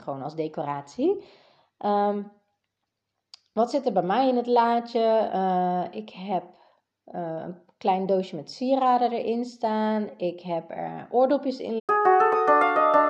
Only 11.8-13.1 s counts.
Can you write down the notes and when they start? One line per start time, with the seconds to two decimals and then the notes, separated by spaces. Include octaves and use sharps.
11.89 G#4
12.05 F#4
12.20 A4
12.32 D#6
12.47 D4
12.61 F5
12.76 D#5
12.94 D4